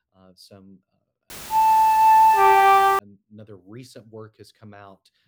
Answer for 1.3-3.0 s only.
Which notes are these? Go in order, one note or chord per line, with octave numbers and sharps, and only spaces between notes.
A5
G4